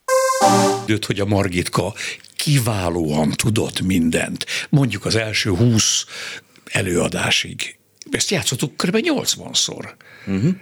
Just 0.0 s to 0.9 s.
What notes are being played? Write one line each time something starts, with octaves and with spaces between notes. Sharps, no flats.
C5
A#2 G3 D4 G4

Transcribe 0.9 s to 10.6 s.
ilyen... hogy a Margitka kiválóan tudott mindent. Mondjuk az első húsz előadásig. Ezt játszottuk kb. 80-szor. Uh-huh.